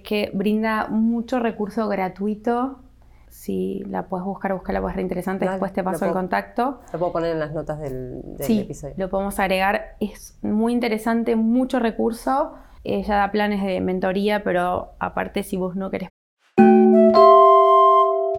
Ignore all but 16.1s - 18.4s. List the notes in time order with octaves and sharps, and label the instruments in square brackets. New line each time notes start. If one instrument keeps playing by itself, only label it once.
[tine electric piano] A3 F#4 [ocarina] G5
[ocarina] E5
[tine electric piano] G4 E5 F5 [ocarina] C6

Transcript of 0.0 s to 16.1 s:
que brinda mucho recurso gratuito. Si la puedes buscar, buscarla, pues re interesante. Después te paso el contacto. Lo puedo poner en las notas del, del sí, episodio. Lo podemos agregar. Es muy interesante, mucho recurso. Ella da planes de mentoría, pero aparte, si vos no querés